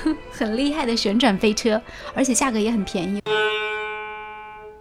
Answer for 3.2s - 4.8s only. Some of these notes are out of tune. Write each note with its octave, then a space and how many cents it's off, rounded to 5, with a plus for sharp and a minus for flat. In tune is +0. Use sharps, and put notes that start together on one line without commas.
G#3 +45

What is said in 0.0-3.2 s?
很厉害的旋转飞车，而且价格也很便宜。